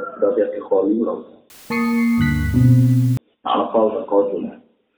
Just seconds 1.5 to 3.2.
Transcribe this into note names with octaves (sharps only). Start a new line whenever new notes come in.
A#3 A5 C#6 D#6 C7 C#7
D2 G2 D3 F#6 B6
B2 C4